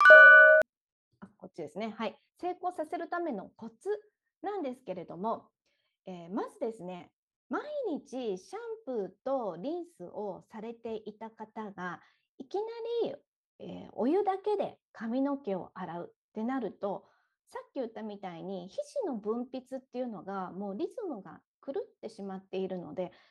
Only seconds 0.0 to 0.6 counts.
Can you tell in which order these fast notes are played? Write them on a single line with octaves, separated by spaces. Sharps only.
D6 F#6 D#5 C#5